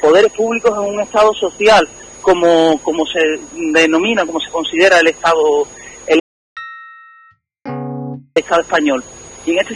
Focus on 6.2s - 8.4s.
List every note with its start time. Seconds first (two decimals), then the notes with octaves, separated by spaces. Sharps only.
6.57 E6 A#6
7.66 C#3 B3 C#4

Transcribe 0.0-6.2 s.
poderes públicos en un Estado social, como, como se denomina, como se considera el Estado, el